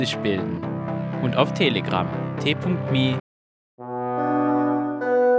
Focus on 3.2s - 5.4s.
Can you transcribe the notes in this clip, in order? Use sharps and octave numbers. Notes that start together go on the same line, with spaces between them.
B2
D4
B3